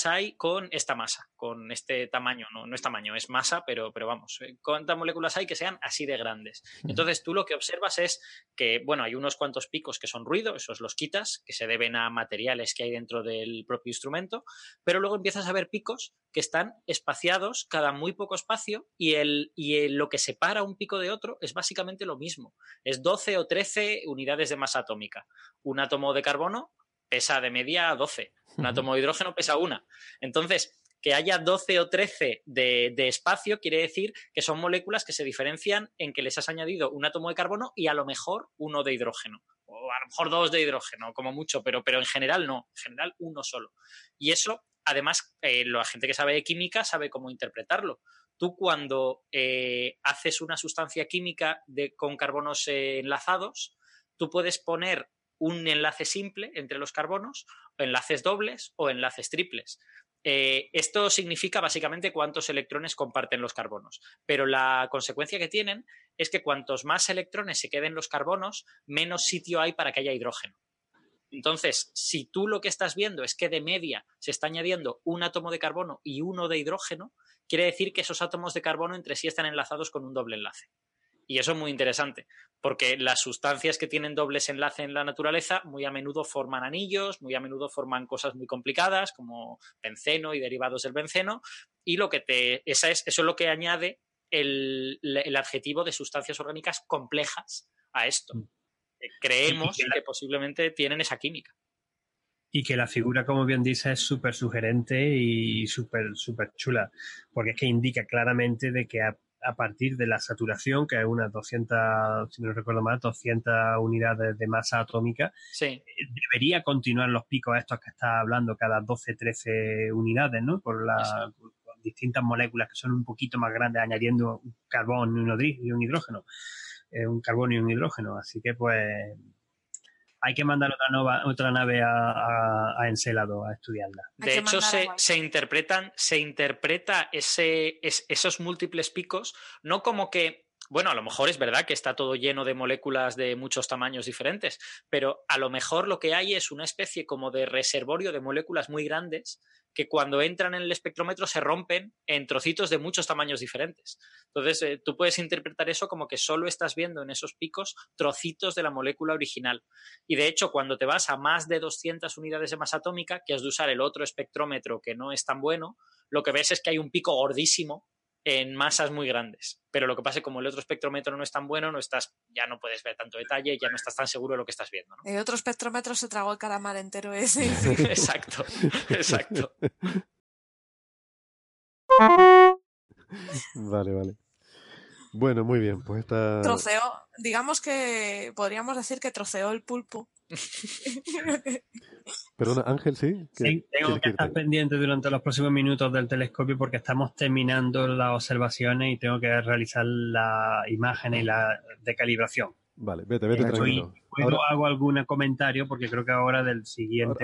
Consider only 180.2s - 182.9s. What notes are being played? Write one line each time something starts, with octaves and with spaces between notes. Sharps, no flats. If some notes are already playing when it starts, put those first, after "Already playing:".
C5
A3
F4
F#4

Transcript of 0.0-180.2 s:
hay con esta masa, con este tamaño, no, no es tamaño, es masa, pero, pero vamos, eh, cuántas moléculas hay que sean así de grandes. Entonces tú lo que observas es que, bueno, hay unos cuantos picos que son ruido, esos los quitas, que se deben a materiales que hay dentro del propio instrumento, pero luego empiezas a ver picos que están espaciados cada muy poco espacio y, el, y lo que separa un pico de otro es básicamente lo mismo. Es 12 o 13 unidades de masa atómica. Un átomo de carbono pesa de media 12. Un átomo de hidrógeno pesa una. Entonces, que haya 12 o 13 de, de, espacio quiere decir que son moléculas que se diferencian en que les has añadido un átomo de carbono y a lo mejor uno de hidrógeno. O a lo mejor dos de hidrógeno, como mucho, pero, pero en general no. En general uno solo. Y eso además, eh, la gente que sabe de química sabe cómo interpretarlo. Tú cuando eh, haces una sustancia química de, con carbonos eh, enlazados, tú puedes poner un enlace simple entre los carbonos, enlaces dobles o enlaces triples. esto significa básicamente cuántos electrones comparten los carbonos, pero la consecuencia que tienen es que cuantos más electrones se queden los carbonos, menos sitio hay para que haya hidrógeno. Entonces, si tú lo que estás viendo es que de media se está añadiendo un átomo de carbono y uno de hidrógeno, quiere decir que esos átomos de carbono entre sí están enlazados con un doble enlace. Y eso es muy interesante, porque las sustancias que tienen dobles enlaces en la naturaleza muy a menudo forman anillos, muy a menudo forman cosas muy complicadas, como benceno y derivados del benceno, y lo que te, esa es, eso es lo que añade el, el adjetivo de sustancias orgánicas complejas a esto. Mm creemos que, posiblemente tienen esa química. Y que la figura, como bien dice, es súper sugerente y súper súper chula, porque es que indica claramente de que a, partir de la saturación, que es unas 200, si no recuerdo mal, 200 unidades de masa atómica, debería continuar los picos estos que está hablando cada 12, 13 unidades, ¿no? Por las distintas moléculas que son un poquito más grandes, añadiendo un carbón y un hidrógeno. Eh, un carbono y un hidrógeno. Así que pues hay que mandar otra, nova, otra nave a, a, a, Encelado a estudiarla. De hecho, se, se, interpretan, se interpreta ese, es, esos múltiples picos no como que bueno, a lo mejor es verdad que está todo lleno de moléculas de muchos tamaños diferentes, pero a lo mejor lo que hay es una especie como de reservorio de moléculas muy grandes que cuando entran en el espectrómetro se rompen en trocitos de muchos tamaños diferentes. Entonces, eh, tú puedes interpretar eso como que solo estás viendo en esos picos trocitos de la molécula original. Y de hecho, cuando te vas a más de 200 unidades de masa atómica, que has de usar el otro espectrómetro que no es tan bueno, lo que ves es que hay un pico gordísimo en masas muy grandes. Pero lo que pasa es que como el otro espectrómetro no es tan bueno, no estás, ya no puedes ver tanto detalle, ya no estás tan seguro de lo que estás viendo. ¿no? El otro espectrómetro se tragó el calamar entero ese. exacto, exacto.